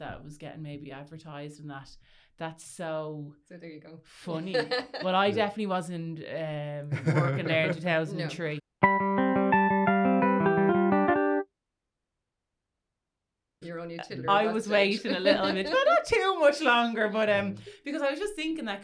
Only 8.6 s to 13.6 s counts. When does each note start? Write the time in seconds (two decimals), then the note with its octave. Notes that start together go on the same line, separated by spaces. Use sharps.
8.83 G3 B5
9.00 G3
9.18 C4
9.36 G3
9.52 G3 A5
9.70 G3
9.87 G3 F5
10.05 C4
10.22 G3 B4
10.40 E3
10.46 G4
10.57 G3
10.69 F4
10.74 G3
10.92 D4 G4
11.08 D4 F4
11.16 G4